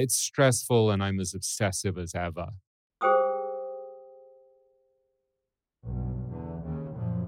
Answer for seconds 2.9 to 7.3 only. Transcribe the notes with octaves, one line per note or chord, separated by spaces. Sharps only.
G4 G#4 C5 G5 D#6 E6
B1 G2
E2 D3
D#2 C#3
F#2 A#2 F3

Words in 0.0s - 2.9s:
it's stressful and I'm as obsessive as ever.